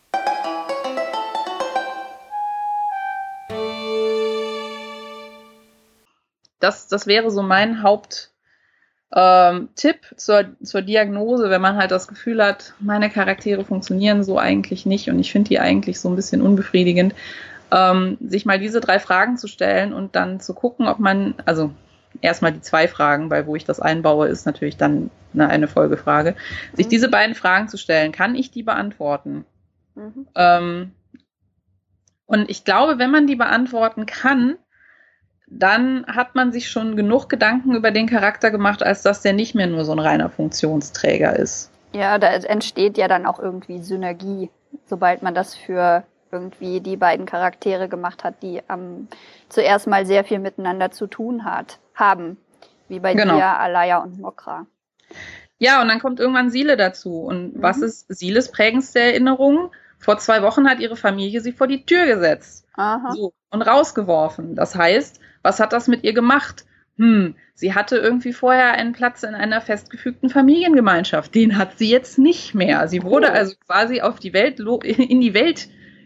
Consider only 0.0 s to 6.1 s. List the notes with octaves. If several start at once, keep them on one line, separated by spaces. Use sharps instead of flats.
G5
G#5
E3
C#5
C4
E5
A4
A5
F#4
C5
G5
G#5
G5
A3 A4 D5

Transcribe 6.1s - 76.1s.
das, das wäre so mein Haupt, ähm, Tipp zur, zur Diagnose, wenn man halt das Gefühl hat, meine Charaktere funktionieren so eigentlich nicht und ich finde die eigentlich so ein bisschen unbefriedigend, ähm, sich mal diese drei Fragen zu stellen und dann zu gucken, ob man, also erstmal die zwei Fragen, weil wo ich das einbaue, ist natürlich dann eine, eine Folgefrage, mhm. sich diese beiden Fragen zu stellen, kann ich die beantworten? Mhm. Ähm, und ich glaube, wenn man die beantworten kann, dann hat man sich schon genug Gedanken über den Charakter gemacht, als dass der nicht mehr nur so ein reiner Funktionsträger ist. Ja, da entsteht ja dann auch irgendwie Synergie, sobald man das für irgendwie die beiden Charaktere gemacht hat, die ähm, zuerst mal sehr viel miteinander zu tun hat, haben. Wie bei genau. dir, Alaya und Mokra. Ja, und dann kommt irgendwann Siele dazu. Und mhm. was ist Sieles prägendste Erinnerung? Vor zwei Wochen hat ihre Familie sie vor die Tür gesetzt so, und rausgeworfen. Das heißt, was hat das mit ihr gemacht? Hm, sie hatte irgendwie vorher einen Platz in einer festgefügten Familiengemeinschaft. Den hat sie jetzt nicht mehr. Sie wurde oh. also quasi auf die Welt in die Welt